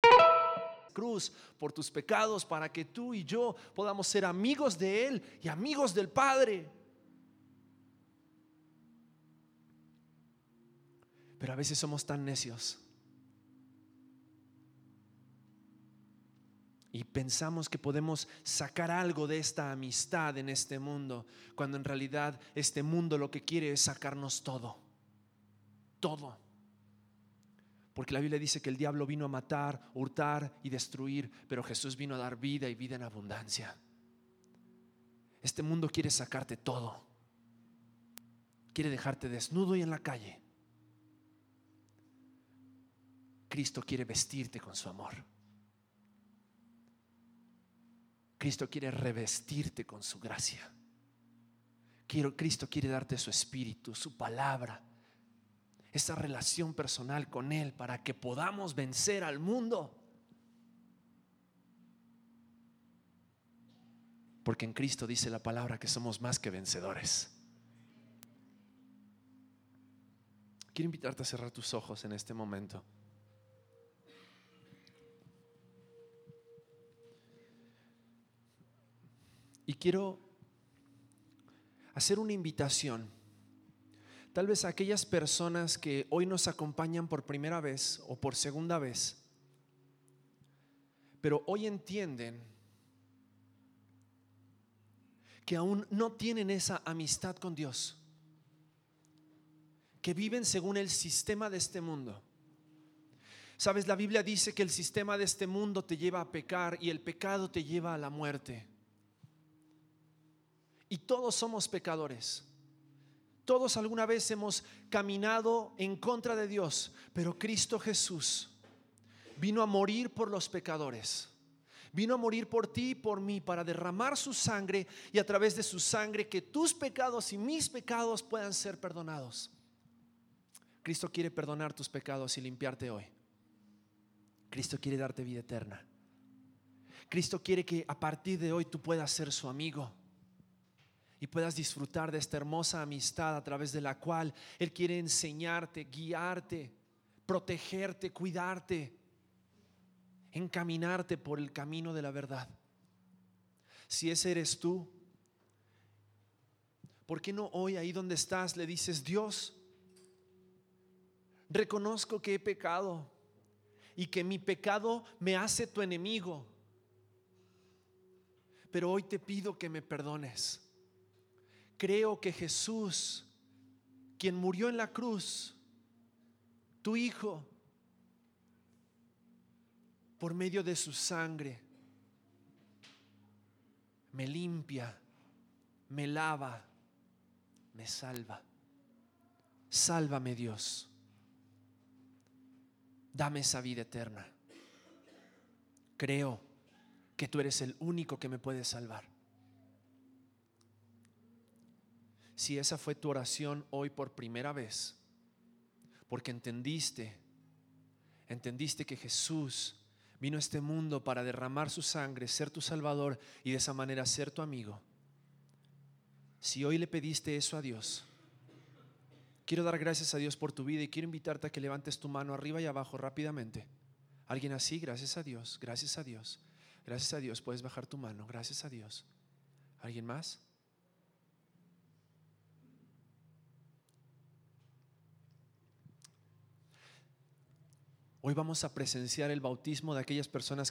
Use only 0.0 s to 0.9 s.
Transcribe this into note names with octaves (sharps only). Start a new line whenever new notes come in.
A#4
B4
E5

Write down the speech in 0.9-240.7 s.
cruz por tus pecados para que tú y yo podamos ser amigos de Él y amigos del Padre. Pero a veces somos tan necios y pensamos que podemos sacar algo de esta amistad en este mundo, cuando en realidad este mundo lo que quiere es sacarnos todo, todo. Porque la Biblia dice que el diablo vino a matar, hurtar y destruir, pero Jesús vino a dar vida y vida en abundancia. Este mundo quiere sacarte todo. Quiere dejarte desnudo y en la calle. Cristo quiere vestirte con su amor. Cristo quiere revestirte con su gracia. Cristo quiere darte su espíritu, su palabra, esa relación personal con Él para que podamos vencer al mundo. Porque en Cristo dice la palabra que somos más que vencedores. Quiero invitarte a cerrar tus ojos en este momento. Y quiero hacer una invitación. Tal vez a aquellas personas que hoy nos acompañan por primera vez o por segunda vez, pero hoy entienden que aún no tienen esa amistad con Dios, que viven según el sistema de este mundo. Sabes, la Biblia dice que el sistema de este mundo te lleva a pecar y el pecado te lleva a la muerte. Y todos somos pecadores. Todos alguna vez hemos caminado en contra de Dios, pero Cristo Jesús vino a morir por los pecadores. Vino a morir por ti y por mí para derramar su sangre y a través de su sangre que tus pecados y mis pecados puedan ser perdonados. Cristo quiere perdonar tus pecados y limpiarte hoy. Cristo quiere darte vida eterna. Cristo quiere que a partir de hoy tú puedas ser su amigo y puedas disfrutar de esta hermosa amistad a través de la cual Él quiere enseñarte, guiarte, protegerte, cuidarte, encaminarte por el camino de la verdad. Si ese eres tú, ¿por qué no hoy ahí donde estás le dices, Dios, reconozco que he pecado y que mi pecado me hace tu enemigo, pero hoy te pido que me perdones creo que Jesús, quien murió en la cruz, tu Hijo, por medio de su sangre, me limpia, me lava, me salva. Sálvame Dios. Dame esa vida eterna. Creo que tú eres el único que me puede salvar. Si esa fue tu oración hoy por primera vez, porque entendiste, entendiste que Jesús vino a este mundo para derramar su sangre, ser tu Salvador y de esa manera ser tu amigo. Si hoy le pediste eso a Dios, quiero dar gracias a Dios por tu vida y quiero invitarte a que levantes tu mano arriba y abajo rápidamente. Alguien así, gracias a Dios, gracias a Dios. Gracias a Dios. Puedes bajar tu mano. Gracias a Dios. ¿Alguien más? Hoy vamos a presenciar el bautismo de aquellas personas